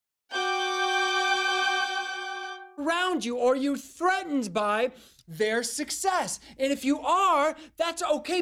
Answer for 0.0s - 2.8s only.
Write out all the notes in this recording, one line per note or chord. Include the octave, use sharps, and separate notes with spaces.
F#4 G5 D6 G6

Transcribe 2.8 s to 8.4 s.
around you? Or are you threatened by their success. And if you are, that's okay.